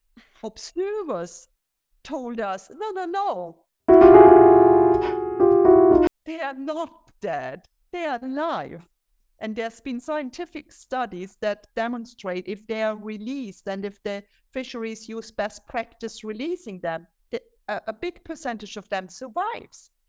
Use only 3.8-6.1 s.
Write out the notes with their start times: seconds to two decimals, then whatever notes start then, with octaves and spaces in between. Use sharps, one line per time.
3.88 E4 F#4
4.01 F4 G4
4.14 F#4 G#4
4.26 F#4 G#4
5.40 F4 G4
5.65 E4 F#4
5.91 D#4 F4